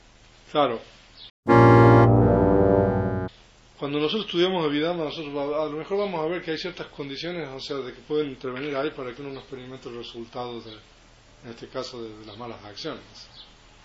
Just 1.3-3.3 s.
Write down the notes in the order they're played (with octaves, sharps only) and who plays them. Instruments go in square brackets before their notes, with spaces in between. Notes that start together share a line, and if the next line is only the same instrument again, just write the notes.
[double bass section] A#1 [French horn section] G2 [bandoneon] A#3 C#4 F4
[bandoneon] F#2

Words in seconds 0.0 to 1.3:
claro,